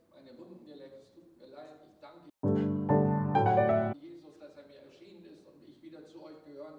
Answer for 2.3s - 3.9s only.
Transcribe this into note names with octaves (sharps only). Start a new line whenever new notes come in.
G2 D3 A3
G2 D3 A3 A5
A2 F#3 A3 G5
F#5
D5
E5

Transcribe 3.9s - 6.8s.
Jesus, dass er mir erschienen ist und ich wieder zu euch gehören